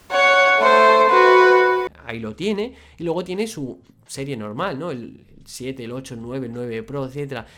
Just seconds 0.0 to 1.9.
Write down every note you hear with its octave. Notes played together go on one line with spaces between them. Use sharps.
C#5 F#5
A3 C5
F#4 B4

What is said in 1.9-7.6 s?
ahí lo tiene, y luego tiene su serie normal, ¿no? El 7, el 8, el 9, el 9 Pro, etc.